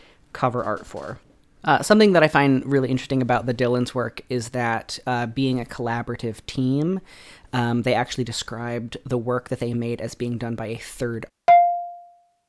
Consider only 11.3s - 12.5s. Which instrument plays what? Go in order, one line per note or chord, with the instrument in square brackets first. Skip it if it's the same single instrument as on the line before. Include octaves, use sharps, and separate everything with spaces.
[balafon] F5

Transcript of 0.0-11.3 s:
cover art for. Uh, something that I find really interesting about the Dillon's work is that uh, being a collaborative team, um, they actually described the work that they made as being done by a third